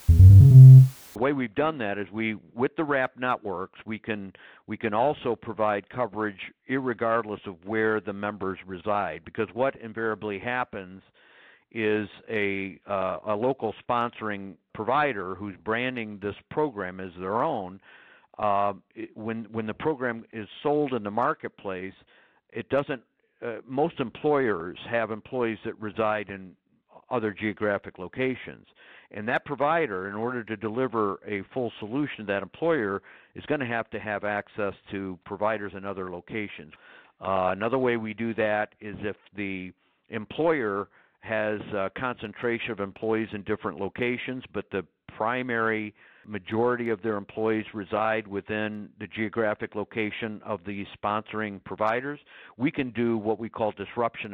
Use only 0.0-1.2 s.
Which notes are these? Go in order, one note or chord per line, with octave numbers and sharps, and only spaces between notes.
E2
F#2
G2
C#3
C3